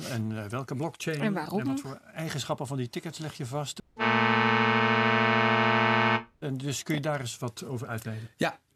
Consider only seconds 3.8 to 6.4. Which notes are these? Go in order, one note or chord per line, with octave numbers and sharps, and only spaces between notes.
A#2 A3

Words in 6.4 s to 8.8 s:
En dus kun je daar eens wat over uitleiden? Ja,